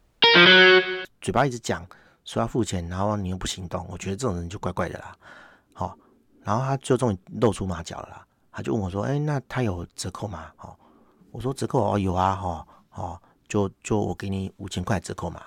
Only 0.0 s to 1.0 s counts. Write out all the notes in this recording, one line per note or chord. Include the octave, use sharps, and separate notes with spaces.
A#4
F3
F#3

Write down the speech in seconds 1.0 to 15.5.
嘴巴一直讲说要付钱，然后你又不行动，我觉得这种人就怪怪的啦。好，然后他就终于露出马脚了啦，他就问我说：“哎，那他有折扣吗？”好，我说折扣哦有啊，哈，哦，就就我给你五千块折扣嘛。